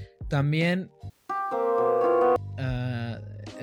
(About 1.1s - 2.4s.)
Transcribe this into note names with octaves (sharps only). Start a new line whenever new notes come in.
G4
A#3 C4 C5
B2
E4 F4 G4 C#5
B3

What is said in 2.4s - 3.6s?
ah,